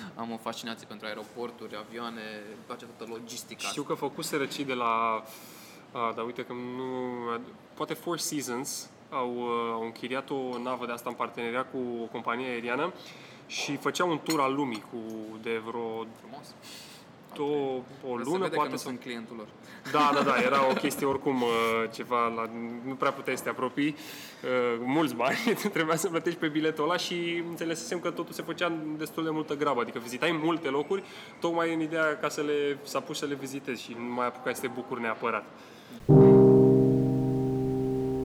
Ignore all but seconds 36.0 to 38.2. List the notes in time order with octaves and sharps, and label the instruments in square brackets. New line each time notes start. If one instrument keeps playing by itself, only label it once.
[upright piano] C3 D#3 G3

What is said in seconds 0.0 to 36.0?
Am o fascinație pentru aeroporturi, avioane, îmi place toată logistica. Știu că făcuseră cei de la... A, dar uite că nu... Poate Four Seasons au, uh, au închiriat o navă de asta în parteneria cu o companie aeriană și făceau un tur al lumii cu de vreo Frumos. două, o Se lună, vede că poate nu sau sunt clientul lor. Da, da, da, era o chestie oricum uh, ceva, la, nu prea puteai să te apropii, uh, mulți bani, trebuia să plătești pe biletul ăla și înțelesesem că totul se făcea în destul de multă grabă, adică vizitai multe locuri, tocmai în ideea ca să le, să apuci să le vizitezi și nu mai apucai să te bucuri neapărat.